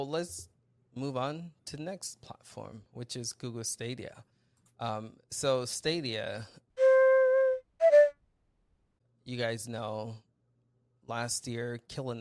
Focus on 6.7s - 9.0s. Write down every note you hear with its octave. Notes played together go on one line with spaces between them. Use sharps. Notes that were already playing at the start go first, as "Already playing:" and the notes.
C5
E5
D5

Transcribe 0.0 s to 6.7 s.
let's move on to the next platform, which is Google Stadia. Um, so Stadia,